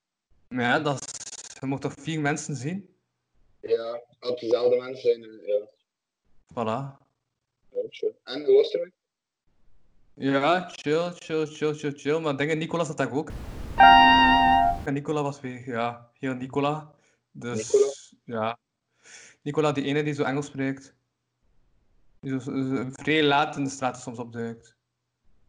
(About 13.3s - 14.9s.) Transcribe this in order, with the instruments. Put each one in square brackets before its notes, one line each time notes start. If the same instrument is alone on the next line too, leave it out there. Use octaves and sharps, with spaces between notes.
[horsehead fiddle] C4 A#5 [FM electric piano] F5 G5